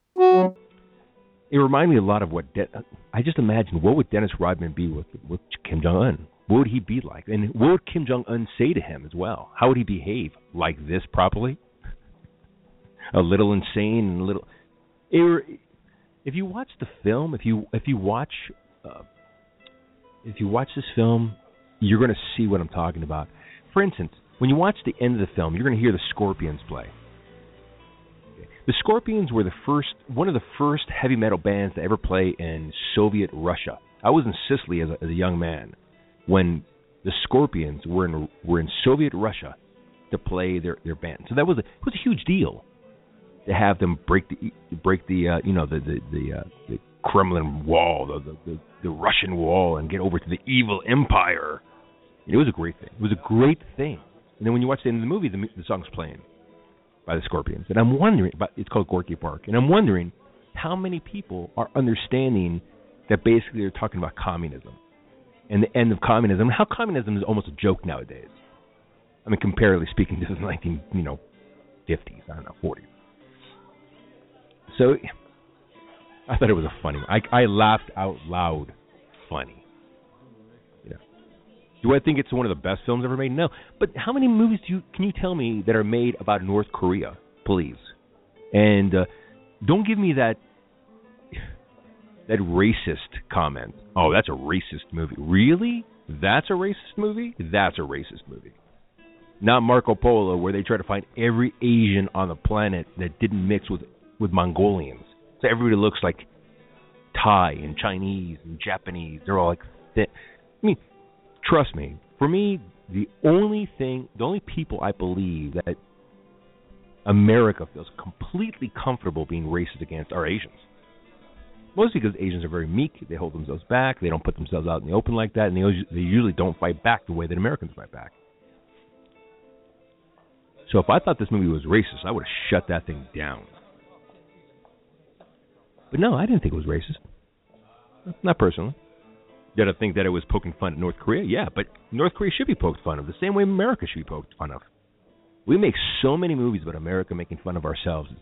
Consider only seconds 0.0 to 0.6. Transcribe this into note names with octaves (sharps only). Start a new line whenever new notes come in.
F#4
F#3